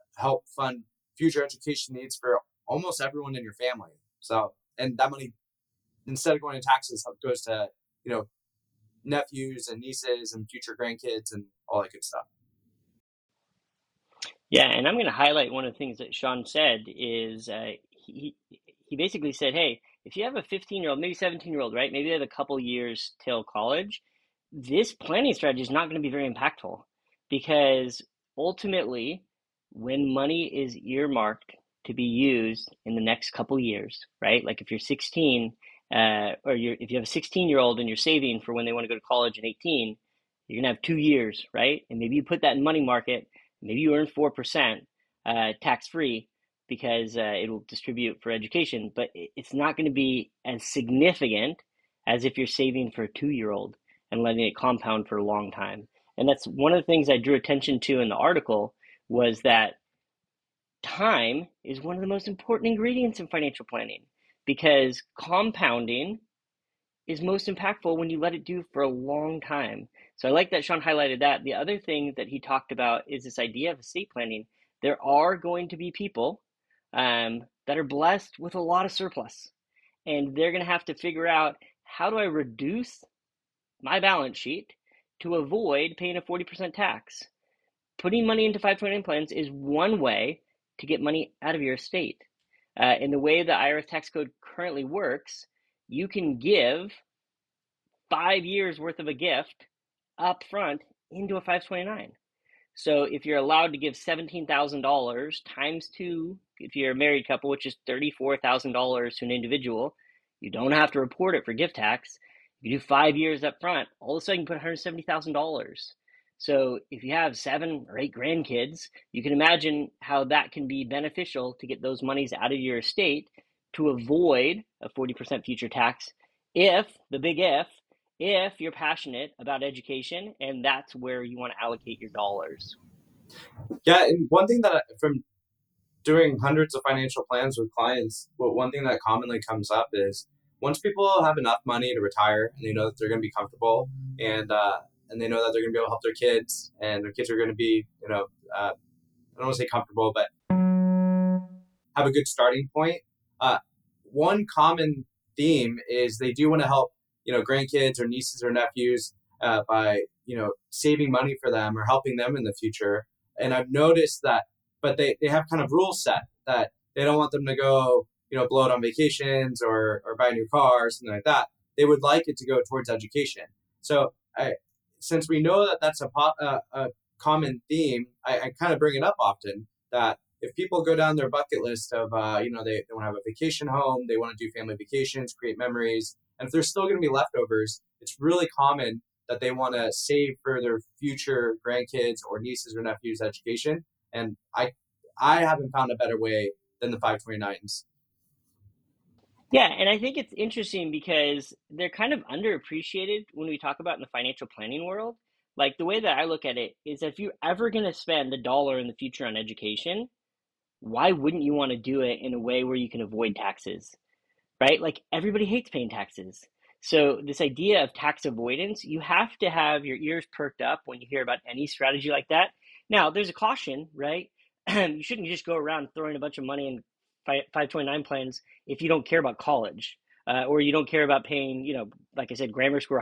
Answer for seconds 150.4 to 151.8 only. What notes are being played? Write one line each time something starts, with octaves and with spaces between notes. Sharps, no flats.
F#3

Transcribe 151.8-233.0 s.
have a good starting point. Uh, one common theme is they do want to help, you know, grandkids or nieces or nephews uh, by, you know, saving money for them or helping them in the future. And I've noticed that, but they, they have kind of rules set that they don't want them to go, you know, blow it on vacations or, or buy a new car or something like that. They would like it to go towards education. So I, since we know that that's a, a, a common theme, I, I kind of bring it up often that if people go down their bucket list of, uh, you know, they, they want to have a vacation home, they want to do family vacations, create memories, and if there's still going to be leftovers, it's really common that they want to save for their future grandkids or nieces or nephews' education. And I, I haven't found a better way than the 529s. Yeah, and I think it's interesting because they're kind of underappreciated when we talk about in the financial planning world. Like the way that I look at it is if you're ever going to spend a dollar in the future on education, why wouldn't you want to do it in a way where you can avoid taxes? Right? Like everybody hates paying taxes. So this idea of tax avoidance, you have to have your ears perked up when you hear about any strategy like that. Now, there's a caution, right? you shouldn't just go around throwing a bunch of money in 529 plans if you don't care about college. uh, or you don't care about paying, you know, like I said, grammar school or